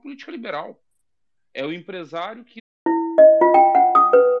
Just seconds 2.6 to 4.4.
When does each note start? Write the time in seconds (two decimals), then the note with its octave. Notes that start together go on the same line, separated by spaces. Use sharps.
2.86 E4
3.18 D#5
3.41 F4
3.54 G5
3.75 F#5
3.95 D#6
4.13 B4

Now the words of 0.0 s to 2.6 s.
política liberal. É o empresário que